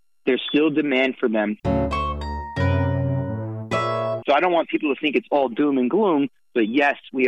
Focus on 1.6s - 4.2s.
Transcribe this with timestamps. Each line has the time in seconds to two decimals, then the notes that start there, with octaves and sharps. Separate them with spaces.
1.65 D2 A2 C#3 F#3
1.91 C5 E5 C#6
2.21 A#5
2.56 F#2 C3 A#4 B4
3.29 A2
3.71 A#2 G#4 B4 C#5 D5 E5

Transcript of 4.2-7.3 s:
So I don't want people to think it's all doom and gloom, but yes, we